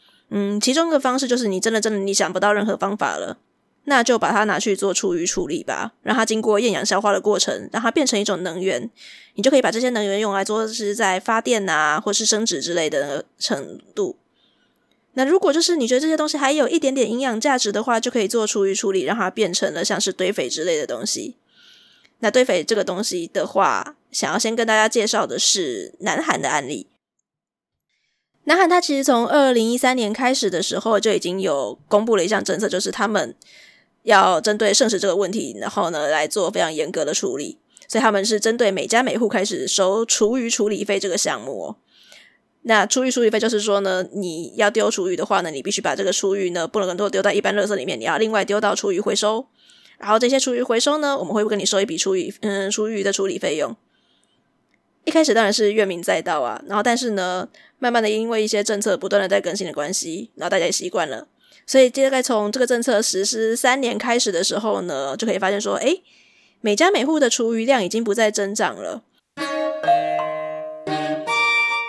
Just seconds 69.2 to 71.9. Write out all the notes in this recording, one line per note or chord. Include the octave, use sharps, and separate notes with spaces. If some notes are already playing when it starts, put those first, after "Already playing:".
C#4 D#4 C#5
D#3 D5 F5
C6
D3 D#4 G4
A#4 A#5 D6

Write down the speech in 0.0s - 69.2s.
嗯，其中一个方式就是你真的真的你想不到任何方法了，那就把它拿去做厨余处理吧，让它经过厌氧消化的过程，让它变成一种能源，你就可以把这些能源用来做是在发电啊，或是生质之类的程度。那如果就是你觉得这些东西还有一点点营养价值的话，就可以做厨余处理，让它变成了像是堆肥之类的东西。那堆肥这个东西的话，想要先跟大家介绍的是南韩的案例。南韩它其实从二零一三年开始的时候就已经有公布了一项政策，就是他们要针对剩食这个问题，然后呢来做非常严格的处理。所以他们是针对每家每户开始收厨余处理费这个项目哦。那厨余处理费就是说呢，你要丢厨余的话呢，你必须把这个厨余呢不能够丢到一般垃圾里面，你要另外丢到厨余回收。然后这些厨余回收呢，我们会不跟你收一笔厨余嗯厨余的处理费用。一开始当然是怨民载道啊，然后但是呢，慢慢的因为一些政策不断的在更新的关系，然后大家也习惯了，所以大概从这个政策实施三年开始的时候呢，就可以发现说，诶，每家每户的厨余量已经不再增长了，